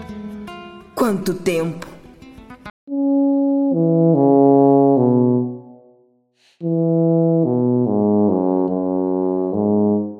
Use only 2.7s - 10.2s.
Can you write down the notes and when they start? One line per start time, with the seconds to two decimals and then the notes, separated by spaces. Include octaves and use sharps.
2.90 C#4
3.73 E3
4.14 C#3
4.97 B2
6.63 E3
7.45 B2
7.87 G#2
8.29 F#2
8.69 F#2
9.53 G#2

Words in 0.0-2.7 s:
Quanto tempo!